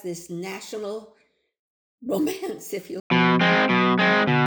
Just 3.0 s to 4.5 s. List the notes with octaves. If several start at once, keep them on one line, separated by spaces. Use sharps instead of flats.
B2 F3
G#3 C4
B2 F#3
G#3 C4
B2 D3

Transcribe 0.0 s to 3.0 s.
this national romance, if you